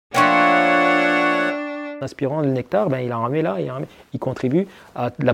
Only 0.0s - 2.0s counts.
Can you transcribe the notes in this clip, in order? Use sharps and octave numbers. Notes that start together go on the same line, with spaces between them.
F3 A3 A#3 D4 C#5 F#5 G5 C#6